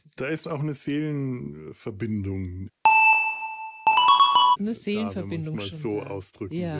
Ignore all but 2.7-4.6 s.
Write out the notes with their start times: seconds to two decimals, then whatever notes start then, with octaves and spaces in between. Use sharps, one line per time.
2.85 A5
3.87 A5
3.97 B5
4.08 C#6
4.20 C#6
4.35 B5